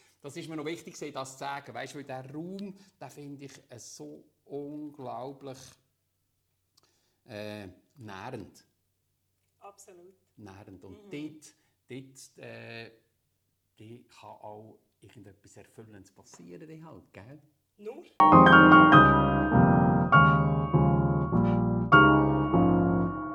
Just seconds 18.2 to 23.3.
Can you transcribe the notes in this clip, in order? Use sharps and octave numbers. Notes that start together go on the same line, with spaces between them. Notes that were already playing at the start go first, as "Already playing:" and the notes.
Already playing: G5 A#5 C#6
F2 D#3 G#3 C4 G4 C6 D#6
G6
C#6 F6
C#6 F6
C#2 C#3 G3 D#6 G6
G1 F2 C3 G3 A#3
D#2 C#3 G#3 C#6 F6
D#2 C#3 F3 G#3
A#1 A#2 G3
C#2 C#3 G#3 D#4 G4 C#6 F6
A#1 G#2 F3 A#3 C#4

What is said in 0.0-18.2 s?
das ist mir noch wichtig, das zu sagen, weißt, weil der Raum, den finde ich äh, so unglaublich äh, nährend, Absolut. Nährend. Und dort, dort äh, die kann auch irgendetwas Erfüllendes passieren, die halt, gell? Nur?